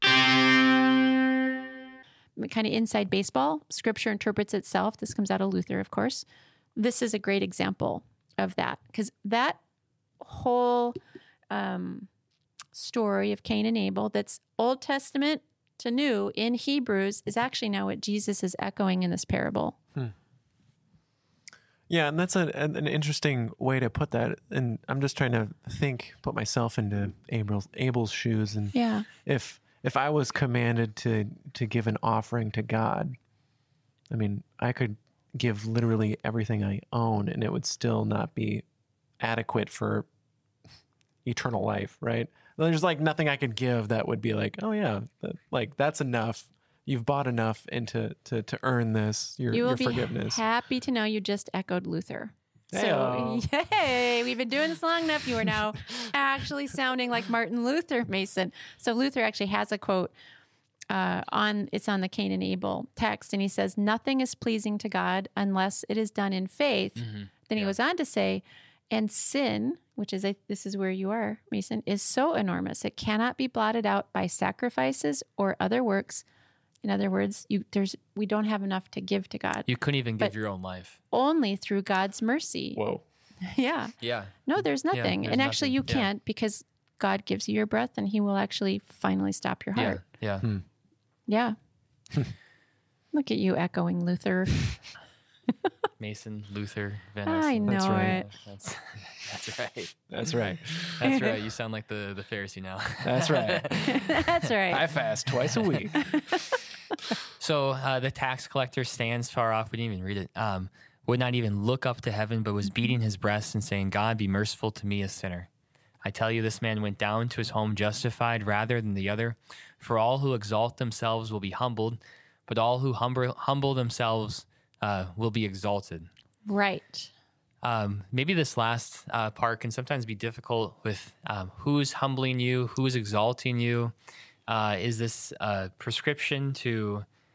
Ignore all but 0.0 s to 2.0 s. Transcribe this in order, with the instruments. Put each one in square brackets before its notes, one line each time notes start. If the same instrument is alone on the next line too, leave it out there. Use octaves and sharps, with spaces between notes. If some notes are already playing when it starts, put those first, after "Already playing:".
[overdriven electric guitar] C4 G4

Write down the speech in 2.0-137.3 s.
kind of inside baseball. Scripture interprets itself. This comes out of Luther, of course. This is a great example of that because that whole um, story of Cain and Abel that's Old Testament New in Hebrews is actually now what Jesus is echoing in this parable. Hmm. Yeah, and that's a, an, an interesting way to put that. And I'm just trying to think, put myself into Abel's, Abel's shoes, and Yeah. if if I was commanded to to give an offering to God, I mean, I could give literally everything I own, and it would still not be adequate for eternal life, right? There's like nothing I could give that would be like, oh yeah, that, like that's enough. You've bought enough into to to earn this your You will your be forgiveness. happy to know you just echoed Luther. So, Heyo. yay, we've been doing this long enough. You are now actually sounding like Martin Luther Mason. So, Luther actually has a quote uh, on it's on the Cain and Abel text, and he says, Nothing is pleasing to God unless it is done in faith. Then he goes on to say, And sin, which is, a, this is where you are, Mason, is so enormous, it cannot be blotted out by sacrifices or other works. In other words, you, there's we don't have enough to give to God You couldn't even give your own life. only through God's mercy. Whoa. Yeah. Yeah. No, there's nothing. there's and actually, you nothing. Yeah. can't because God gives you your breath and He will actually finally stop your Yeah. heart. Yeah. Yeah. Hmm. Look at you echoing Luther. Mason, Luther, Van I Essen. know That's right. it. That's, that's right. That's right. That's right. You sound like the, the Pharisee now. That's right. That's right. I fast twice a week. So uh, the tax collector stands far off. We didn't even read it. Um, would not even look up to heaven, but was beating his breast and saying, God, be merciful to me, a sinner. I tell you, this man went down to his home justified rather than the other. For all who exalt themselves will be humbled, but all who humble, humble themselves uh, will be exalted. right. Um, maybe this last uh, part can sometimes be difficult with um, who's humbling you, who's exalting you. Uh, is this a prescription to